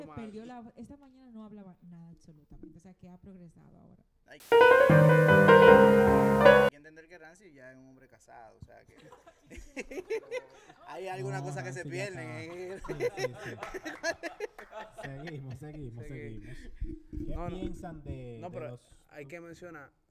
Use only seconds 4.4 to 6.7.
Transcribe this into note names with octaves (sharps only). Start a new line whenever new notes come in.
A#4
B4
C5
C#5
D#3 C5 D5
B4
G2 B4
A#4 C5
B4
C#2 A#4 C5
C#2
D5
B4 C#5